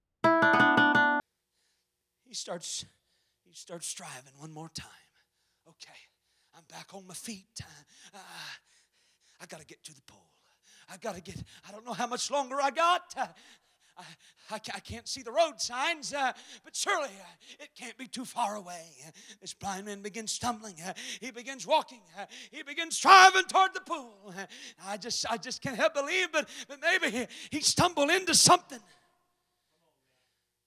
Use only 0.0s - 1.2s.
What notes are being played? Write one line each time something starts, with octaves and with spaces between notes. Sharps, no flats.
E4
D4
B3
D4
D4
D4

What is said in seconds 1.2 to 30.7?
he starts he starts striving one more time. Okay, I'm back on my feet. Uh, I got to get to the pole. I got to get, I don't know how much longer I got. I, I, can't see the road signs, uh, but surely uh, it can't be too far away. This blind man begins stumbling. Uh, he begins walking. Uh, he begins striving toward the pool. I just, I just can't help believe, but, but maybe he, he stumbled into something.